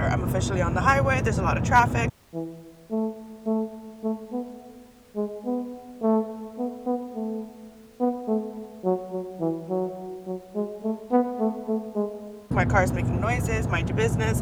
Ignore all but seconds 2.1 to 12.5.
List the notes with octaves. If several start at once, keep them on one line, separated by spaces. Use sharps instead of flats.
E3
A3
A3
A3
B3
G#3
B3
A3
B3
B3
A3
B3
A3
F#3
F#3
E3
F#3
F#3
G#3
A3
B3
A3
A3
G#3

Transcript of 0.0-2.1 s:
I'm officially on the highway. There's a lot of traffic.